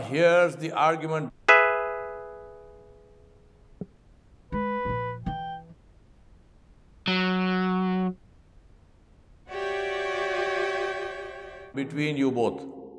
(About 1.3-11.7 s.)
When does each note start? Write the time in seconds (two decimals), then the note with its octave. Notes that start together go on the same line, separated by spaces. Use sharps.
1.49 G#4 B4 E5
4.52 G#3 B4
4.85 A#2 F3
5.26 E3 D4 G5
7.08 F#3
9.50 F#4 G4 C#5 D5 E5 G5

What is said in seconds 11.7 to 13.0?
between you both.